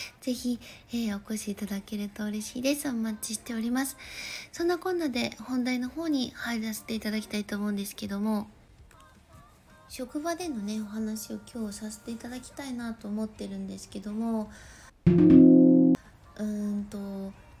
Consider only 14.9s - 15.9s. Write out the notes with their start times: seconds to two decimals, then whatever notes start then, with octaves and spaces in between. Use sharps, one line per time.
15.07 F3
15.18 D#4
15.30 C4